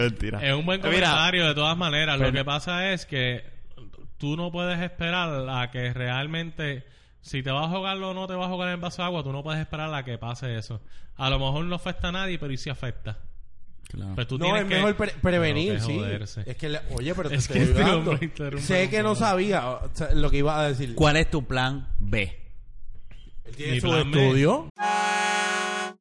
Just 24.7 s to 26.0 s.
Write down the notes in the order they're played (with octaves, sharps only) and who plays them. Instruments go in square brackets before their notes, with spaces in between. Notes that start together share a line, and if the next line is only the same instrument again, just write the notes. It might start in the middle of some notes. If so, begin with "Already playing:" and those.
[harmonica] F#3 G#3 F#4 [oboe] G#5